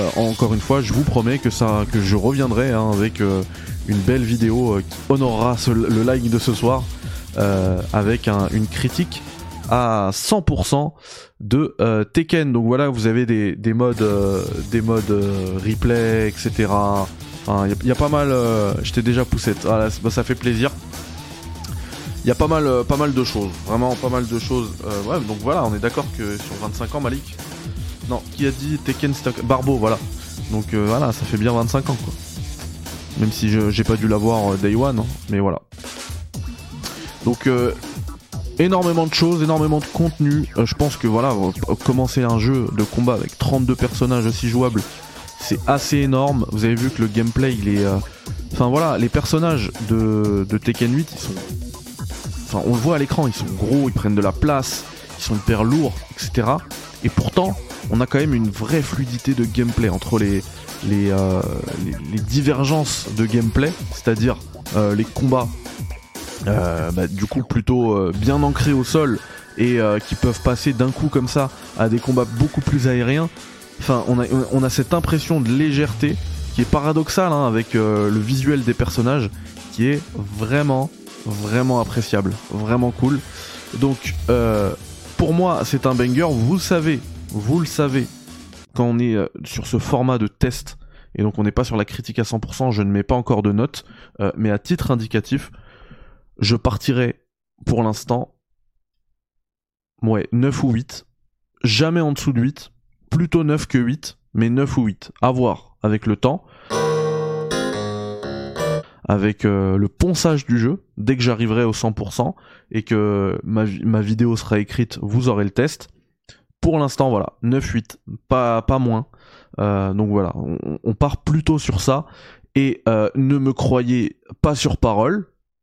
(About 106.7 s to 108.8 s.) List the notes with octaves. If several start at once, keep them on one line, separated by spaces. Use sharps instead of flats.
A2 D#3 G4 B4
G#3 C4 F4 G#4
G#2
C#2
D#2 E3 D5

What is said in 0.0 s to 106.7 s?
encore une fois, je vous promets que je reviendrai hein, avec une belle vidéo qui honorera le like de ce soir, avec une critique à 100% de euh, Tekken. Donc voilà, vous avez des, des modes, euh, des modes euh, replay, etc. Il y, a pas mal. J'étais déjà poussé. Ah, bah, ça fait plaisir. Il y a pas mal, pas mal de choses, vraiment pas mal de choses. donc voilà, on est d'accord que sur 25 ans, Malik. Non, qui a dit Tekken Stock Barbo, voilà. Donc voilà, ça fait bien 25 ans quoi. Même si j'ai pas dû l'avoir day one, hein, mais voilà. Donc énormément de choses, énormément de contenu. Euh, je pense que voilà, euh, commencer un jeu de combat avec 32 personnages aussi jouables, c'est assez énorme. Vous avez vu que le gameplay, il est. Euh, enfin voilà, les personnages de, Tekken 8, ils sont. Enfin, on le voit à l'écran, ils sont gros, ils prennent de la place, ils sont hyper lourds, etc. Et pourtant, on a quand même une vraie fluidité de gameplay entre les, les, divergences de gameplay, c'est-à-dire les combats euh, bah, du coup plutôt euh, bien ancrés au sol et euh, qui peuvent passer d'un coup comme ça à des combats beaucoup plus aériens. Enfin, on a, on a cette impression de légèreté qui est paradoxale hein, avec le visuel des personnages qui est vraiment, vraiment appréciable, vraiment cool. Donc, pour moi, c'est un banger. Vous le savez, vous le savez, quand on est sur ce format de test et donc on n'est pas sur la critique à 100%, je ne mets pas encore de notes, euh, mais à titre indicatif, je partirai pour l'instant, ouais, 9 ou 8, jamais en dessous de 8, plutôt 9 que 8, mais 9 ou 8, à voir avec le temps,